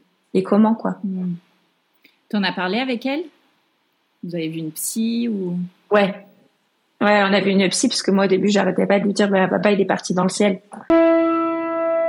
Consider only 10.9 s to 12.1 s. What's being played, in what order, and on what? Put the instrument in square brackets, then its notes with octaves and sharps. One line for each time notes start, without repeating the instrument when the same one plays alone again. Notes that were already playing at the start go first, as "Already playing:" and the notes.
Already playing: [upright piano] E4 E5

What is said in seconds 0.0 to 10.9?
et comment quoi. Hmm. Tu en as parlé avec elle? Vous avez vu une psy ou? Ouais. Ouais, on a vu une psy parce que moi au début j'arrêtais pas de lui dire bah, papa il est parti dans le ciel.